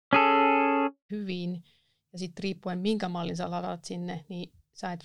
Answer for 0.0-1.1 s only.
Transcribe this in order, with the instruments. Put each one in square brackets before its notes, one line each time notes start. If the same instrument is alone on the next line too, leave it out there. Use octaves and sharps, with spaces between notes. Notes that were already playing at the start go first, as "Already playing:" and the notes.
[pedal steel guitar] C#4 G#4 A4